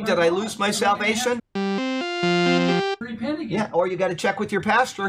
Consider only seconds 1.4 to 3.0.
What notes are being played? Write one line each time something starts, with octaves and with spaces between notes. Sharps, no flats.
G3
C4
F4
F3
C4
G4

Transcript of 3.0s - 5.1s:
repent again? Yeah, or you got to check with your pastor.